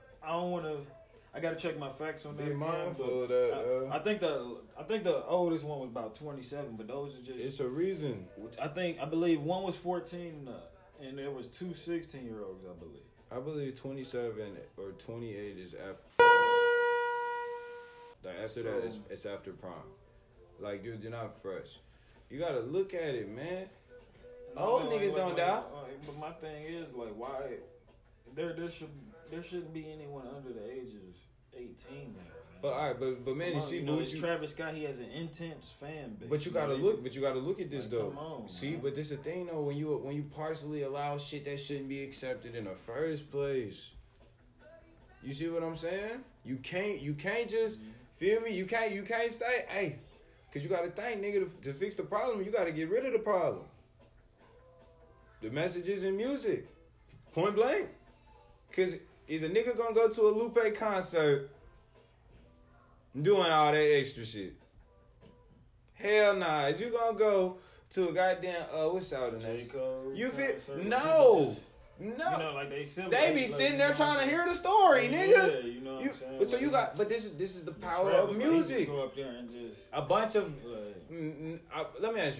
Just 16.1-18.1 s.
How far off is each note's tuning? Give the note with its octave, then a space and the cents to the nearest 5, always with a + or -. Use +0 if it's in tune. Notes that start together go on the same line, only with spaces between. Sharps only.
A#4 +45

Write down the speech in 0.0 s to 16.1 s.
I don't want to. I gotta check my facts on that. Be mindful of that. I, uh, I think the I think the oldest one was about twenty seven, but those are just. it's a reason. I think I believe one was fourteen, uh, and there was two 16 year olds. I believe. I believe 27 or 28 is after.